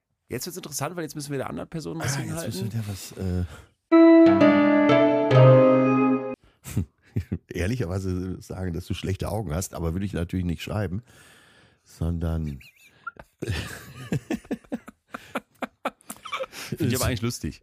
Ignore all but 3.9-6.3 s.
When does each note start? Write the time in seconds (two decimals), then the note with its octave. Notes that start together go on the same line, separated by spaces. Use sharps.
3.92 E4
4.26 G2
4.41 G#3 D4
4.89 E4 A4
5.31 C3 D#4 G#4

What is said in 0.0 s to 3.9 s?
Jetzt wird's interessant, weil jetzt müssen wir der anderen Person was Ah, jetzt müssen hinhalten. wir